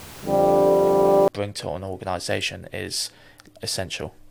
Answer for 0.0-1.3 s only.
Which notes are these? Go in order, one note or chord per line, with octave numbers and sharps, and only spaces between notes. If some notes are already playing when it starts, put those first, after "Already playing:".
F2 D3 G3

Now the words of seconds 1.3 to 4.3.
bring to an organisation is essential.